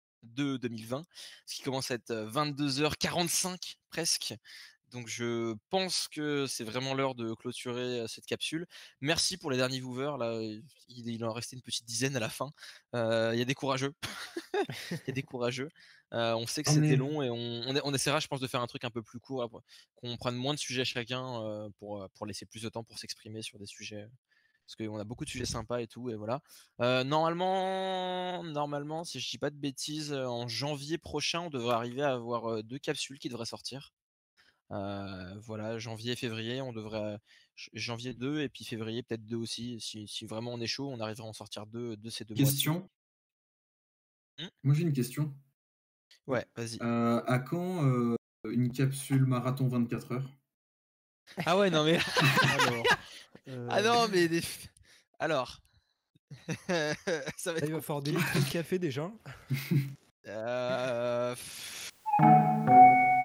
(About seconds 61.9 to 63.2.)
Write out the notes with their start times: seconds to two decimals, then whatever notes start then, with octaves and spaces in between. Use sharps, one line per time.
62.05 A5
62.11 G#5
62.19 D#3 A3 F#5
62.67 C3 F#5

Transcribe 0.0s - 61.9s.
de 2020, ce qui commence à être 22h45 euh, presque. Donc je pense que c'est vraiment l'heure de clôturer cette capsule. Merci pour les derniers viewers. Là, il, en restait une petite dizaine à la fin. Il y a des courageux. Il y a des courageux. on sait que c'était long et on, essaiera, je pense, de faire un truc un peu plus court, qu'on prenne moins de sujets chacun pour, pour laisser plus de temps pour s'exprimer sur des sujets parce qu'on a beaucoup de sujets sympas et tout, et voilà. normalement, normalement, si je dis pas de bêtises, en janvier prochain, on devrait arriver à avoir deux capsules qui devraient sortir. Euh, voilà, janvier, février, on devrait janvier 2 et puis février peut-être 2 aussi. Si, vraiment on est chaud, on arrivera à en sortir deux de ces deux Question. Mmh? Moi j'ai une question. Ouais, vas-y. Euh, à quand euh, une capsule marathon 24 heures? Ah ouais, non mais. Ah non mais alors. ça va être... Il va falloir des litres de café déjà. euh